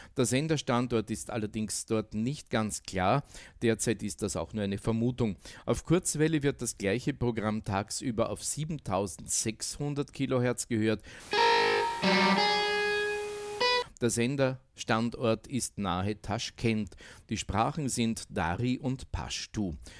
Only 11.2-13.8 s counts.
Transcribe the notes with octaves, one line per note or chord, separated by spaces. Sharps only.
G#4 A#4
F#3 G3
G#4
B4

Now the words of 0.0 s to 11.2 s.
Der Senderstandort ist allerdings dort nicht ganz klar. Derzeit ist das auch nur eine Vermutung. Auf Kurzwelle wird das gleiche Programm tagsüber auf 7600 kHz gehört.